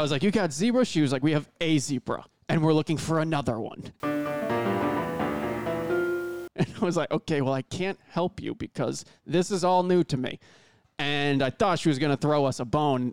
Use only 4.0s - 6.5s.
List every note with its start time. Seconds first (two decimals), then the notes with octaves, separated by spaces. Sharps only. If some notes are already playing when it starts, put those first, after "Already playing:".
4.03 D3 D4
4.26 D3 D4
4.42 A3
4.50 A#2 A#3
4.65 G2 G3
4.81 D2 D3
4.96 E2 E3
5.20 D2 D3
5.42 A#2 A#3
5.66 E3 E4
5.90 F3 F4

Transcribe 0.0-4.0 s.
I was like, You got zebra? She was like, We have a zebra. And we're looking for another one.